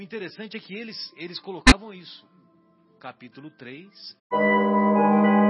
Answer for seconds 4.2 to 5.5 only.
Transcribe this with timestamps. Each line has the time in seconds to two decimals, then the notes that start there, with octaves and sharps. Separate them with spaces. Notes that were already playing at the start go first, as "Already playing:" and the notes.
4.32 G2 D#3 G#3 B5
4.53 B5
4.73 B5
4.94 G2 D#3 G#3 G#5
5.10 G5
5.23 B5
5.26 G#5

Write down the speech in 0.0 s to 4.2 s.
interessante é que eles, eles colocavam isso. Capítulo 3,